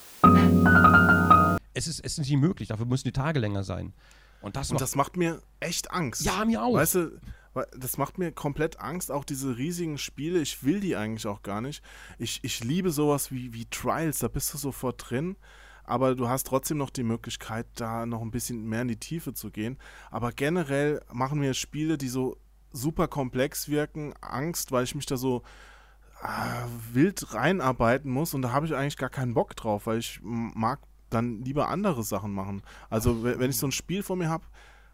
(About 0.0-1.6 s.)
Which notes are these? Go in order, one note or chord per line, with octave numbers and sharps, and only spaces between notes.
F#2 F3 G#3 B3 D#6
F#6
F6
D#6
F6
F6
D#6